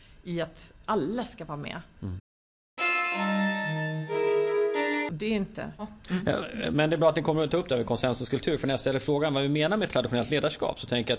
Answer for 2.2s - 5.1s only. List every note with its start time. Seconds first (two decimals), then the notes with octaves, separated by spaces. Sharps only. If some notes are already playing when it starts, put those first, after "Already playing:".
2.78 F4 E6
3.14 G3 D#4 A5
3.64 D#3
4.08 E4 G#4 A#4
4.74 D4 A#5